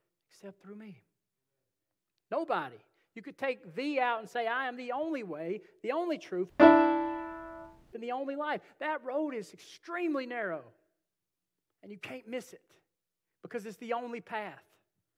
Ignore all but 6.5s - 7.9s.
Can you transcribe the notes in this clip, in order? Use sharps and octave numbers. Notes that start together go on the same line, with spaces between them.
D4 E4 E5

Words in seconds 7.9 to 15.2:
and the only life. That road is extremely narrow, and you can't miss it because it's the only path.